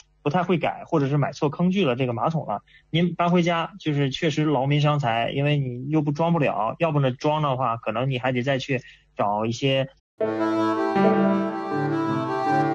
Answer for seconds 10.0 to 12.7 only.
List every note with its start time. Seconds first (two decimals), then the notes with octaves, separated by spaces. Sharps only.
10.21 A2 A3
10.39 E4
10.58 A3
10.77 G4
10.96 A2 G3
11.04 A3
11.13 G3 E4
11.33 A3
11.52 G4
11.71 A2 D3
11.90 E4
12.08 C3 A3
12.28 G4
12.46 A2 D3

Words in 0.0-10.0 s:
不太会改，或者是买错坑具了这个马桶了，您搬回家就是确实劳民伤财，因为你又不装不了，要不呢装的话，可能你还得再去找一些。